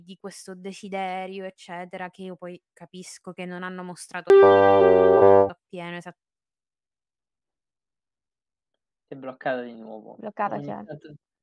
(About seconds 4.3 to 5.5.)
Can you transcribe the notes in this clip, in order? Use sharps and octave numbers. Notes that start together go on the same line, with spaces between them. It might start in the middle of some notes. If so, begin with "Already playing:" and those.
Already playing: G4
G2
F#2
A2
G2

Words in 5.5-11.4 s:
appieno esattamente. È bloccata di nuovo. Bloccata, Ogni chiaro. tanto,